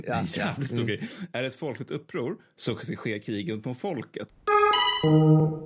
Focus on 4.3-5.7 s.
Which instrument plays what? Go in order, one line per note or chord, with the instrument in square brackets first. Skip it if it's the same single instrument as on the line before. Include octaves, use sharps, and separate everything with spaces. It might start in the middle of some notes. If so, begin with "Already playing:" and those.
[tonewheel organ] G#4
B5
D#3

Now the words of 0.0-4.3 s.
Det är Ja, en ja. jävligt stor grej. Är det ett folkligt uppror så sker kriget mot folket.